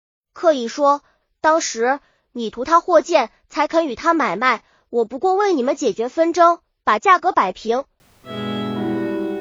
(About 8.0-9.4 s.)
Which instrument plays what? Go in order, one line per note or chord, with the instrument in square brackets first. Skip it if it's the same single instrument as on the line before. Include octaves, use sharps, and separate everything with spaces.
[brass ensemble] G2 B2 [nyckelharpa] G#3 E5
[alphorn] G3 [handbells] E4 [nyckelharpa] F#4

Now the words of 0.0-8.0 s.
客以说，当时你图他货贱，才肯与他买卖。我不过为你们解决纷争，把价格摆平，